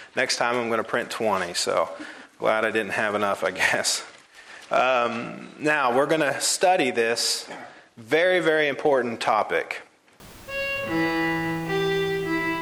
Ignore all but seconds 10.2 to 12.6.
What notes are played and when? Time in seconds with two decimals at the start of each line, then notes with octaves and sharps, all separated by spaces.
10.49 C#5
10.87 E3
11.67 G4
12.26 E4